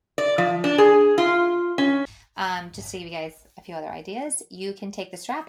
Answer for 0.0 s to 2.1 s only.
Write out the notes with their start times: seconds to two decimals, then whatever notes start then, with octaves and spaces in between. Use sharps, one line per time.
0.18 D5
0.38 F3
0.64 D4
0.78 G#4
1.18 F4
1.78 C#4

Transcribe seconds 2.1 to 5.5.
um, just to give you guys a few other ideas, you can take the strap